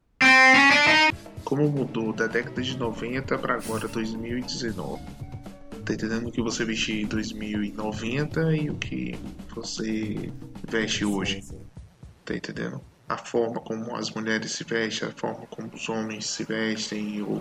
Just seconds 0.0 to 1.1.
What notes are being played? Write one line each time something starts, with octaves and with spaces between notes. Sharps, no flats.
C4
C#4
D4
D#4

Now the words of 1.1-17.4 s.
como mudou da década de 90 para agora 2019. Tá entendendo o que você vestia em 2090 e o que você veste hoje? Sim, sim. Tá entendendo? A forma como as mulheres se vestem, a forma como os homens se vestem, ou